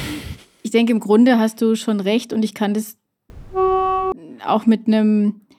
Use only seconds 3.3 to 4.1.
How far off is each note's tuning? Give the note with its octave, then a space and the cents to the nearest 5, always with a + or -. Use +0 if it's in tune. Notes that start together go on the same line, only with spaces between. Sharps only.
F#4 +35